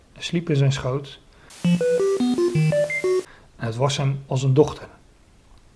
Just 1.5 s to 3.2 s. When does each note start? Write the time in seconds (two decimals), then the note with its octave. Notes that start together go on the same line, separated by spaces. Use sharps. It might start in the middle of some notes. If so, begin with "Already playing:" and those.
1.65 F3
1.81 B4
2.00 G4
2.20 B3
2.38 F4
2.55 D#3
2.72 D5
2.90 C7
3.04 F#4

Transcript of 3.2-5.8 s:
en het was hem als een dochter.